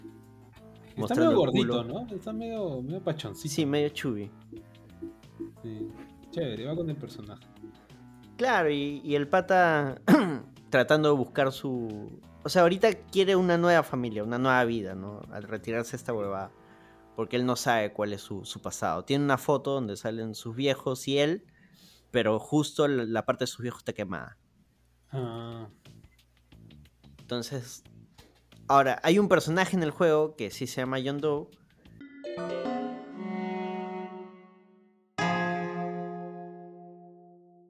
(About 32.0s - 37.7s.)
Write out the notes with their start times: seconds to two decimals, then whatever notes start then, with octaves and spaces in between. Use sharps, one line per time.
32.01 C#4
32.24 F4 B4 D5
32.37 F3 E5 D6 F#6
32.49 G4 G#4 C5 D5
32.65 B3 C#4 G#4 F#5 C6
33.15 F#3 G#3
35.18 F3 G#4